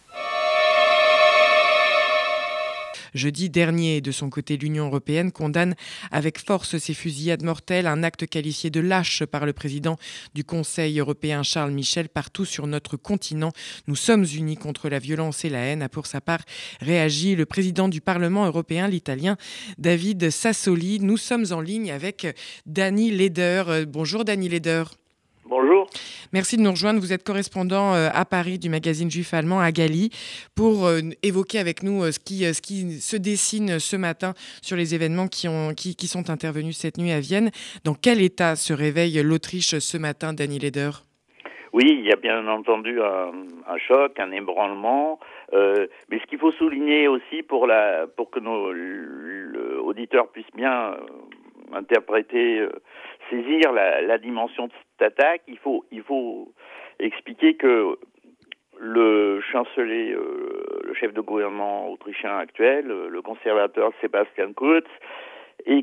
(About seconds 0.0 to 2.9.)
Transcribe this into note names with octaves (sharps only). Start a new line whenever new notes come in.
D5 D#5 F5 C#6 D#6 E6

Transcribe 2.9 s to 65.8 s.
jeudi dernier. De son côté, l'Union européenne condamne avec force ces fusillades mortelles, un acte qualifié de lâche par le président du Conseil européen Charles Michel partout sur notre continent. Nous sommes unis contre la violence et la haine, a pour sa part réagi le président du Parlement européen, l'italien David Sassoli. Nous sommes en ligne avec Dany Leder. Bonjour Dany Leder. Bonjour. Merci de nous rejoindre. Vous êtes correspondant à Paris du magazine juif allemand à Gali pour évoquer avec nous ce qui, ce qui se dessine ce matin sur les événements qui, ont, qui, qui sont intervenus cette nuit à Vienne. Dans quel état se réveille l'Autriche ce matin, Danny Leder oui, il y a bien entendu un, un choc, un ébranlement, euh, mais ce qu'il faut souligner aussi pour la pour que nos auditeurs puissent bien euh, interpréter, euh, saisir la, la, dimension attaque, il faut expliquer que le chancelier, euh, le chef de gouvernement autrichien actuel, le conservateur Sebastian Kurz, et